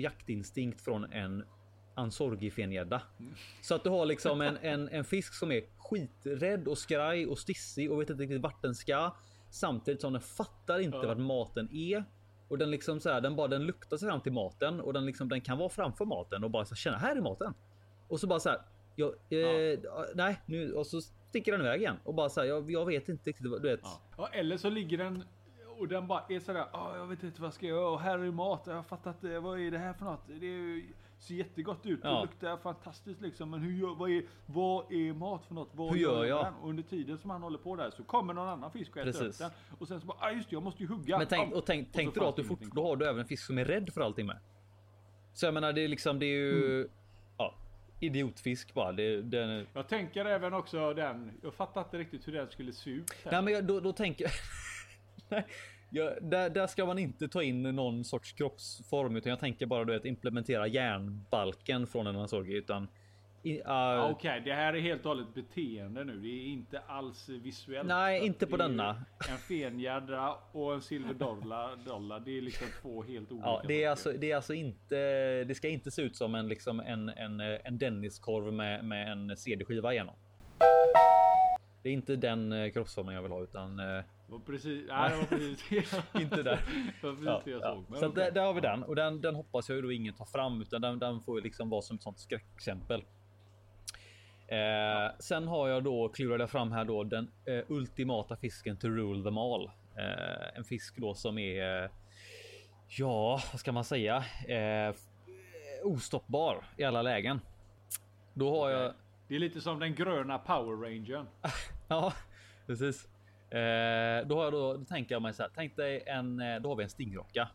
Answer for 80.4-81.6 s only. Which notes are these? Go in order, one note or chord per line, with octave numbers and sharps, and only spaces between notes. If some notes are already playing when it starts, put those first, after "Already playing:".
B4 E5 G5
E5 F#5 A#5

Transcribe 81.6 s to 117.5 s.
Det är inte den eh, kroppsformen jag vill ha, utan eh, var precis, nej, det var precis inte där. det. var precis Ja, det jag ja. såg. Men Så där, där har vi den och den, den hoppas jag ju då ingen tar fram utan den, den får ju liksom vara som ett sånt skräckexempel. Eh, Sen har jag då klurade fram här då den eh, ultimata fisken to rule them all. Eh, en fisk då som är. Eh, ja, vad ska man säga? Eh, ostoppbar i alla lägen. Då har jag Det är lite som den gröna Power Rangern. Ja, precis. Eh, då har jag då, då tänker jag mig så här. Tänk dig en, eh, då har vi en stingrocka.